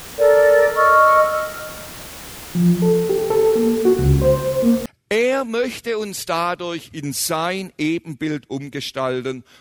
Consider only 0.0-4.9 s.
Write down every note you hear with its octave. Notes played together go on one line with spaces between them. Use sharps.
A4 A#4 D5
D#5 C#6 E6 F6
F3
A4
G4
A4
A#3
F#4
C#2
C5
A#3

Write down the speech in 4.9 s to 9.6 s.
Er möchte uns dadurch in sein Ebenbild umgestalten